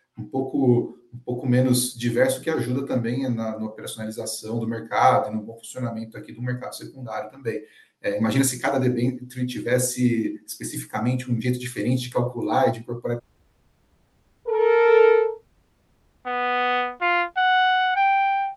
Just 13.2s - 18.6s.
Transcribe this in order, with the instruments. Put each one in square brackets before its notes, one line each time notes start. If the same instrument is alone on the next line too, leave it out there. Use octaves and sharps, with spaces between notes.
[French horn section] A4 A#4
[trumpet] B3
F4
F#5
G5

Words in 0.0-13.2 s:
um pouco um pouco menos diverso que ajuda também na, na operacionalização do mercado e no bom funcionamento aqui do mercado secundário também. É, imagina se cada debênture tivesse especificamente um jeito diferente de calcular e de incorporar